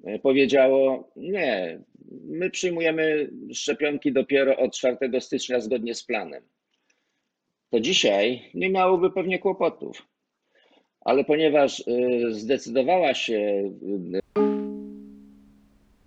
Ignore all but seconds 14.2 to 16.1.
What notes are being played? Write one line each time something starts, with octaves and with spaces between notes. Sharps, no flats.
G#3 C#4 G#4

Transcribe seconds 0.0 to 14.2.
powiedziało: Nie, my przyjmujemy szczepionki dopiero od 4 stycznia zgodnie z planem, to dzisiaj nie miałoby pewnie kłopotów. Ale ponieważ zdecydowała się